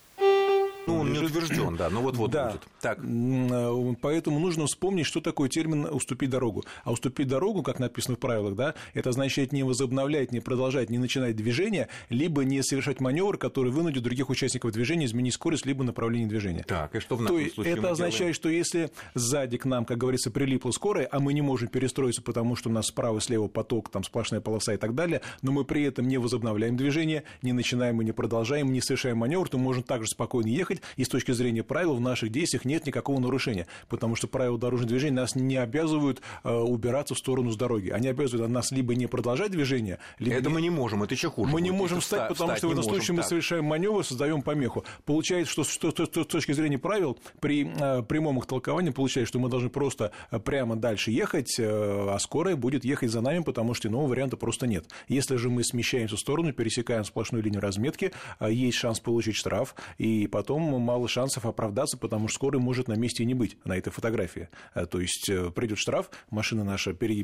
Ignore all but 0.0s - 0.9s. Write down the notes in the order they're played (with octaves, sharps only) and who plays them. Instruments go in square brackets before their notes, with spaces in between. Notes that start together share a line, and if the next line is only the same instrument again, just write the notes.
[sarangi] G4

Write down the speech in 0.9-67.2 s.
Ну, он не утвержден, да, ну вот-вот да. будет. Так. Поэтому нужно вспомнить, что такое термин «уступить дорогу». А уступить дорогу, как написано в правилах, да, это означает не возобновлять, не продолжать, не начинать движение, либо не совершать маневр, который вынудит других участников движения изменить скорость либо направление движения. Так, и что в нашем То случае это означает, делаем? что если сзади к нам, как говорится, прилипла скорая, а мы не можем перестроиться, потому что у нас справа и слева поток, там сплошная полоса и так далее, но мы при этом не возобновляем движение, не начинаем и не продолжаем, не совершаем маневр, то можем также спокойно ехать, и с точки зрения правил в наших действиях нет никакого нарушения, потому что правила дорожного движения нас не обязывают э, убираться в сторону с дороги, они обязывают нас либо не продолжать движение, либо... Это мы не можем, это еще хуже. Мы не можем встать, потому встать что в не этом случае мы так. совершаем маневр, создаем помеху. Получается, что, что, что, что с точки зрения правил, при э, прямом их толковании получается, что мы должны просто э, прямо дальше ехать, э, а скорая будет ехать за нами, потому что иного варианта просто нет. Если же мы смещаемся в сторону, пересекаем сплошную линию разметки, э, есть шанс получить штраф, и потом мало шансов оправдаться, потому что скорая может на месте и не быть на этой фотографии. Э, То есть э, придет штраф, машина наша пере-